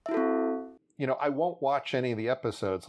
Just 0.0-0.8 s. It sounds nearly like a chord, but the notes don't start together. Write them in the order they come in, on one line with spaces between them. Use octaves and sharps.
E5 E4 F#4 A4 C4